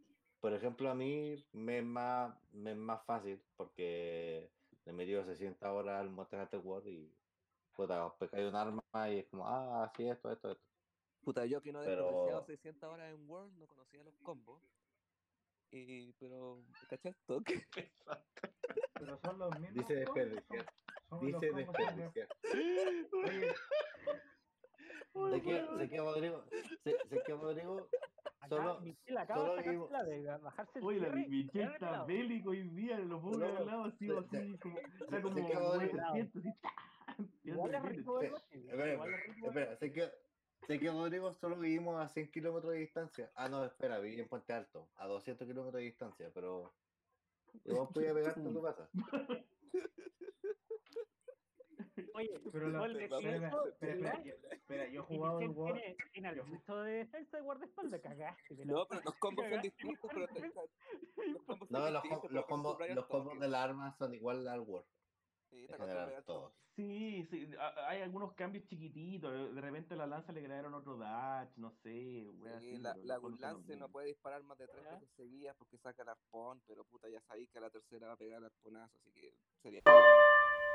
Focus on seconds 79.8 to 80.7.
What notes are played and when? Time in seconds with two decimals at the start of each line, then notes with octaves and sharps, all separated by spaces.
79.86 D5 C6